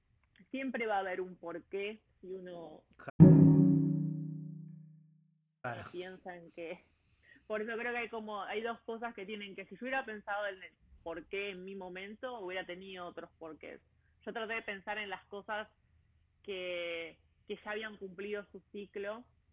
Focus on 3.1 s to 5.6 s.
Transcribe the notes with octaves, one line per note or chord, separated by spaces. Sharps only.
D#3 F#3 C#4